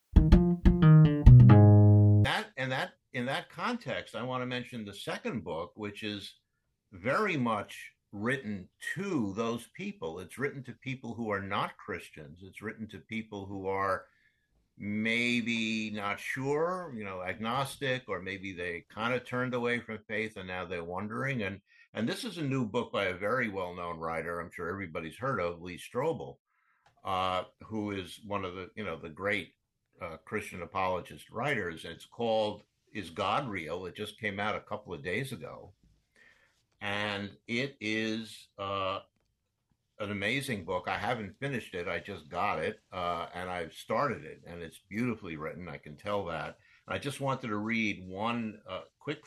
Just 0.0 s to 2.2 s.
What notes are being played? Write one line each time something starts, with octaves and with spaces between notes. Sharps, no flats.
D#3
F3
F3
D#3
D3
B2
G2
G#2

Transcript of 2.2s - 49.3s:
that and that in that context, I want to mention the second book, which is very much written to those people. It's written to people who are not Christians. It's written to people who are maybe not sure, you know, agnostic, or maybe they kind of turned away from faith and now they're wondering. And and this is a new book by a very well-known writer. I'm sure everybody's heard of Lee Strobel, uh, who is one of the you know the great uh, Christian apologist writers. It's called Is God Real? It just came out a couple of days ago. And it is uh, an amazing book. I haven't finished it, I just got it uh, and I've started it, and it's beautifully written. I can tell that. I just wanted to read one uh, quick